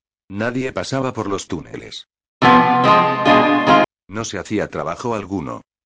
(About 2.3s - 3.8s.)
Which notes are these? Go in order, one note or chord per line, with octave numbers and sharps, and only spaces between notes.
C3 F3 B3
F3 G#3 C4
B2 G#3 D4 F4 G#4
D#3 G#3 C4 F4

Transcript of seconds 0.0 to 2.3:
Nadie pasaba por los túneles.